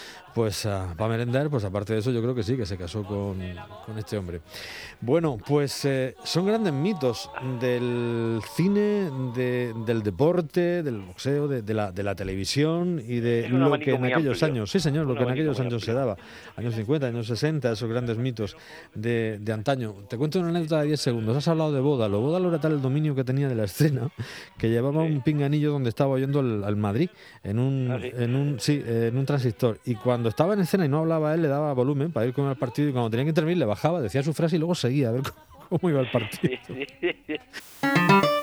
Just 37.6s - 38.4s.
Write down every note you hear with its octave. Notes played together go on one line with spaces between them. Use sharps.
C#4
F3
G3
D5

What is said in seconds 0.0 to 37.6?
pues uh, para merendar, pues aparte de eso, yo creo que sí, que se casó con, con este hombre. Bueno, pues eh, son grandes mitos del cine, de, del deporte, del boxeo, de, de, la, de la televisión y de lo que en aquellos años, sí señor, lo que en aquellos años se daba, años 50, años 60, esos grandes mitos de antaño. Te cuento una anécdota de 10 segundos. Has hablado de Bódalo. Bódalo era tal el dominio que tenía de la escena que llevaba un pinganillo donde estaba oyendo al, al Madrid en un, ¿Ah, sí? en un sí, en un transistor. Y cuando estaba en escena y no hablaba él, le daba volumen para ir con el partido y cuando tenía que intervenir le bajaba, decía su frase y luego seguía a ver cómo, iba el partido. Sí, sí, sí.